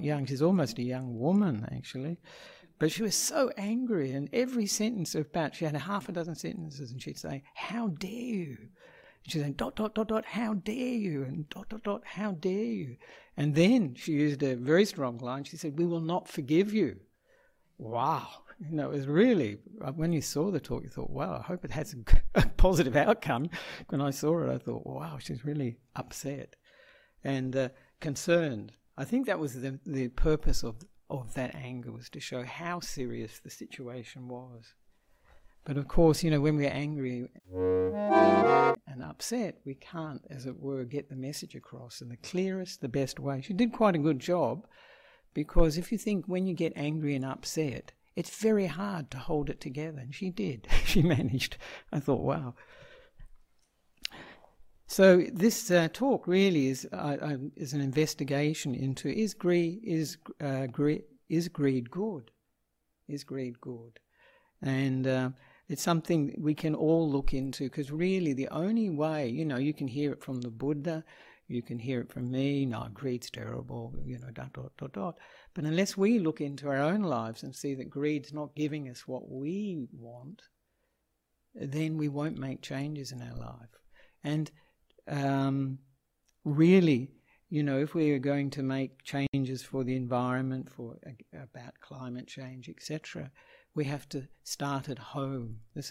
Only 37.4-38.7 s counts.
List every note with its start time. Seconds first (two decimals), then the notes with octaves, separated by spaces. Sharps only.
37.47 F#2
37.88 G#3
38.09 G2 A3 E4 F4 G4 G5
38.41 C#3 B3 F#4 G#4 A#4 F5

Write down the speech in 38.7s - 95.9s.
and upset, we can't, as it were, get the message across in the clearest, the best way. She did quite a good job because if you think when you get angry and upset, it's very hard to hold it together. And she did. she managed. I thought, wow. So this uh, talk really is uh, uh, is an investigation into is greed is uh, greed is greed good, is greed good, and uh, it's something we can all look into because really the only way, you know, you can hear it from the Buddha, you can hear it from me, no, greed's terrible, you know, dot, dot, dot, dot. But unless we look into our own lives and see that greed's not giving us what we want, then we won't make changes in our life. And um, really, you know, if we are going to make changes for the environment, for about climate change, etc., we have to start at home. This